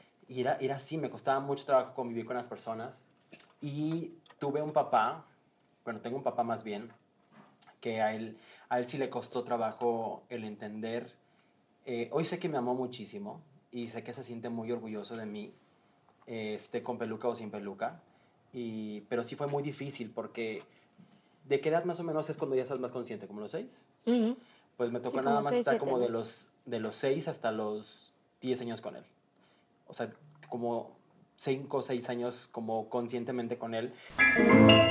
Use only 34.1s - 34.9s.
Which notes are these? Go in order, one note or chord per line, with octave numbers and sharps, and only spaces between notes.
G#6 A6 B6 C7 D7
G#3 A#3
A2 C#3 A3 C5 C6 C7
E5 F7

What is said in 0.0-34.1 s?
y era, era así, me costaba mucho trabajo convivir con las personas. Y tuve un papá, bueno, tengo un papá más bien, que a él, a él sí le costó trabajo el entender. Eh, hoy sé que me amó muchísimo y sé que se siente muy orgulloso de mí, esté con peluca o sin peluca. Y, pero sí fue muy difícil porque ¿de qué edad más o menos es cuando ya estás más consciente? ¿Como los seis? Ujú. Pues me tocó Sí, nada más seis, estar siete, como ¿no? de los, de los 6 hasta los 10 años con él. O sea, como 5 o 6 años como conscientemente con él.